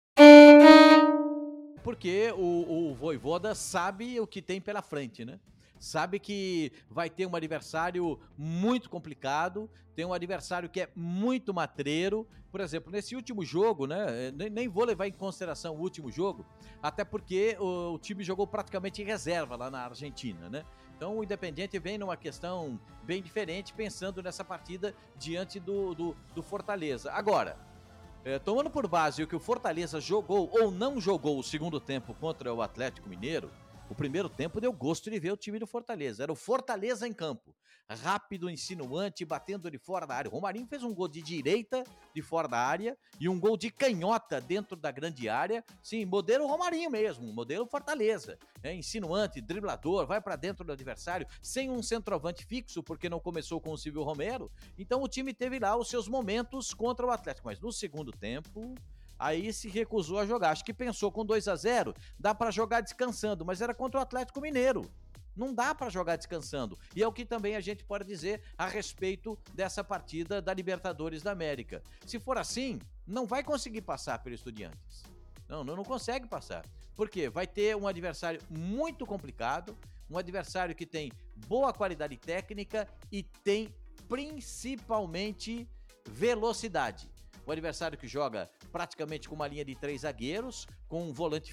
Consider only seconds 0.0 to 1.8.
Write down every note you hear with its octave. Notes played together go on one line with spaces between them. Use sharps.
D4
D#4